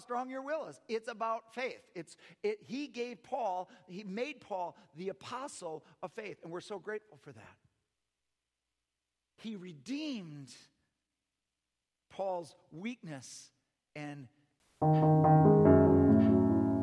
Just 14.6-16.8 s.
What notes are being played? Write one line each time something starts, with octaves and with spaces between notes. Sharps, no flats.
D#3
D#3
D#3
G#3
F#2
F#2
A2
F#3
E4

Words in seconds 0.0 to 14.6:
strong your will is. It's about faith. It's, it, he gave Paul, he made Paul the apostle of faith, and we're so grateful for that. He redeemed Paul's weakness and